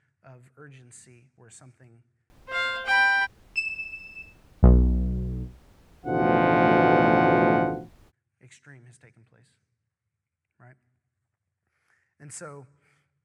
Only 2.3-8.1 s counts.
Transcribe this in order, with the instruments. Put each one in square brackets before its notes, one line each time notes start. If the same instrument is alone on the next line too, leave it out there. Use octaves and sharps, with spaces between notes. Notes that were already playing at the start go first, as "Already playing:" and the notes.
[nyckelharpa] C5 F5
G5 B5
[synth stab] E7
B1
[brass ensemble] A1 D2 B2 F3 F#5